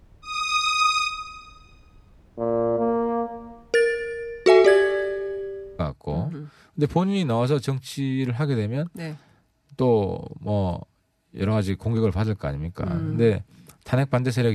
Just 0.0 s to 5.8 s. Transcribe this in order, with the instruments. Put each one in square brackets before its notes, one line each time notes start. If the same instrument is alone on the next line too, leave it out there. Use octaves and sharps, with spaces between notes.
[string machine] D#6
[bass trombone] A#2
A#3
[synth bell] A#4 A6
F#4 A4 E5 G#5
G4 D5 G#6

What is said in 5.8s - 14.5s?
같고. 음. 근데 본인이 나와서 정치를 하게 되면 네. 또뭐 여러 가지 공격을 받을 거 아닙니까? 음. 근데 탄핵 반대 세력